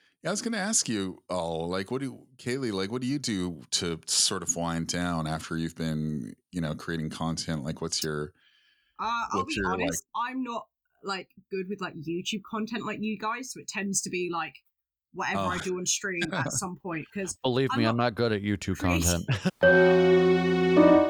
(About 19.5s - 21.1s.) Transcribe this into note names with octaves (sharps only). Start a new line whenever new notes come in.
F2 F#4 C#5
D#4 E4 D5